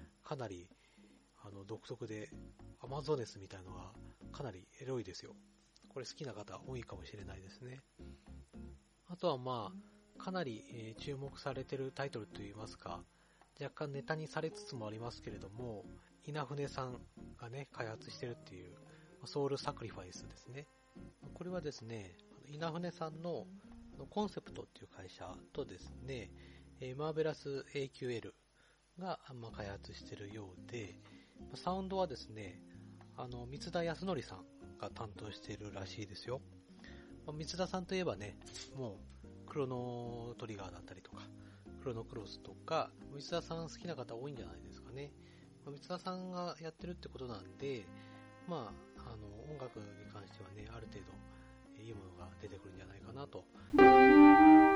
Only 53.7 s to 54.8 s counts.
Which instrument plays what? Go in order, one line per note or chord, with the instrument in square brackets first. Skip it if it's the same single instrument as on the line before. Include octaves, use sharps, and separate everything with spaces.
[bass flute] D4
[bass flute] C4 [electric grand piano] G4
[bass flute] D4
D#4